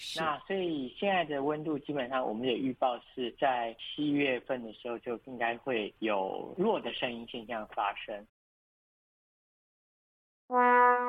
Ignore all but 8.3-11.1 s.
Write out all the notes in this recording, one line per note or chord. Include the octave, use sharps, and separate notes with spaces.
B3